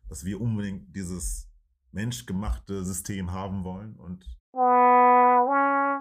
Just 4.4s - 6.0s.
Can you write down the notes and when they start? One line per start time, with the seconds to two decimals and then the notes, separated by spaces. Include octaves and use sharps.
4.56 B3
5.48 C#4